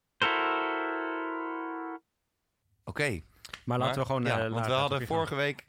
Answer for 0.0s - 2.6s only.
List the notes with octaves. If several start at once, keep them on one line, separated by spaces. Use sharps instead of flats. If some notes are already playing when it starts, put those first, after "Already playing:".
E4 F#4 A4 A#4 C5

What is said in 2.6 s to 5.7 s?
Oké. Maar, laten we gewoon... Ja, eh, want we hadden vorige week...